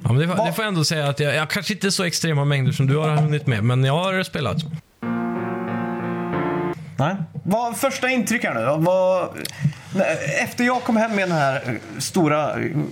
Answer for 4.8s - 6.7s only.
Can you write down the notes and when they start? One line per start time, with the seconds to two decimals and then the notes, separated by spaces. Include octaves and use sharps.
5.02 A#2 F3 A#3
5.35 A#2 F3 F#3
5.68 A#2 F3
6.00 A#2 F3
6.32 F#2 D3 F3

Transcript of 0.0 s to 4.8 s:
men det, får- Vad- det får jag ändå säga att jag, jag kanske inte så extrema mängder som du har hunnit med, men jag har spelat.